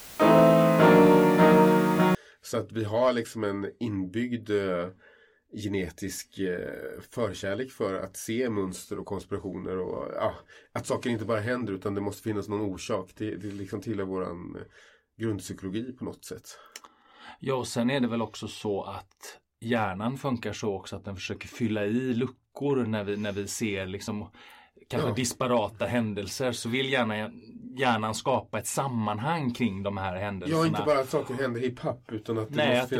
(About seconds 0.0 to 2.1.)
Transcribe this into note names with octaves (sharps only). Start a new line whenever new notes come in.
E3 A3 C4 D#4
D#3 F#3 A#3 D4
D#3 F#3 A#3 D#4
D#3 F#3